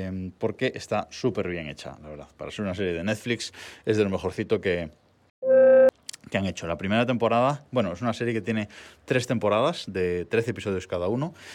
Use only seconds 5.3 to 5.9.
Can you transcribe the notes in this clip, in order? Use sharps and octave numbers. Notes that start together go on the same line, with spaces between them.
B2 F#3 B3 C5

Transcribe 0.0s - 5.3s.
porque está súper bien hecha, la verdad. Para ser una serie de Netflix es de lo mejorcito que,